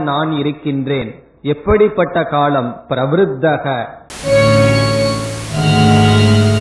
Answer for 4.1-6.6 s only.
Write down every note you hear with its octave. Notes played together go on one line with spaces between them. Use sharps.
A1 D2 C#4 C#5 C#7
G#1 D2 G#3 E5 F#5 F6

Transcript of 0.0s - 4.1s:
நான் இருக்கின்றேன். எப்படிப்பட்ட காலம்? பிரவருத்தக.